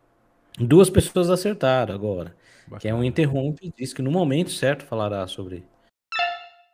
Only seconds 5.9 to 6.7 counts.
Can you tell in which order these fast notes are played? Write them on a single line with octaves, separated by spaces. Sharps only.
E6 A6 F5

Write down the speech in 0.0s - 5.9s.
Duas pessoas acertaram agora. Bacana. Que é um interrompe e diz que no momento certo falará sobre